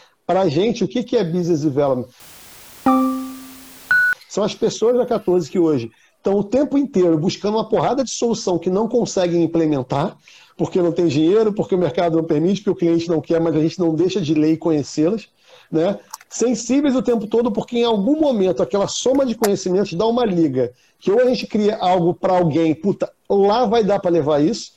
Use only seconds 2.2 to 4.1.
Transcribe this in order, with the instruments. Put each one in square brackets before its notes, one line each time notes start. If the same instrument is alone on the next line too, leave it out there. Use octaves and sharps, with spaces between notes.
[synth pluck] C4 D6
[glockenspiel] F#6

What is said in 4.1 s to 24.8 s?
São as pessoas da 14 que hoje estão o tempo inteiro buscando uma porrada de solução que não conseguem implementar, porque não tem dinheiro, porque o mercado não permite, porque o cliente não quer, mas a gente não deixa de ler e conhecê-las. Né? Sensíveis o tempo todo, porque em algum momento aquela soma de conhecimentos dá uma liga, que ou a gente cria algo para alguém, puta, lá vai dar para levar isso,